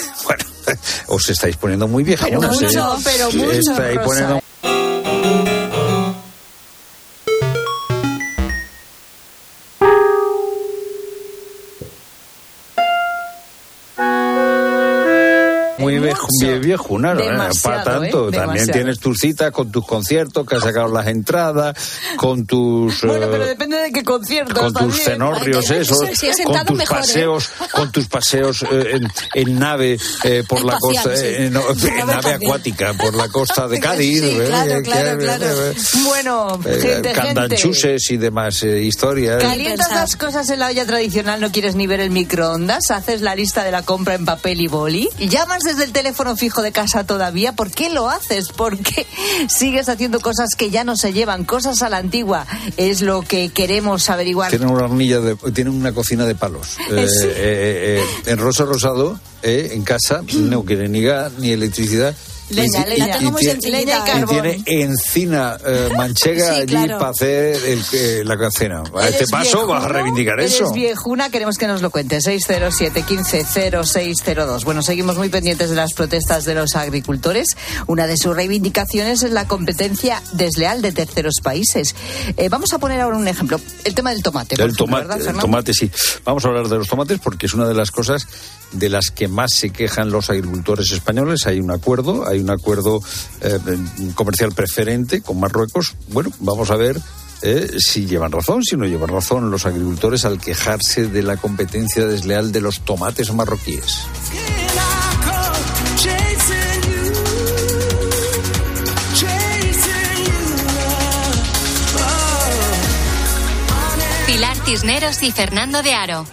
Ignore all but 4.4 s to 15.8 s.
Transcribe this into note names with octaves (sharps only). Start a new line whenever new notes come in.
F3 B3 C#4 F4 G4 E5
G2 B2 D#3 G3
C#3 F#3 G3 F4
B1 G#3 D5 E5 F5
A#1 F2 D3 D#3
F#3 G3
A4
C3
A#4
C#6
B2
C#4
B6
C2
A#6
G4 G#4 A#5
F5
B3 F#4 G#5
C5
C5
E4
E5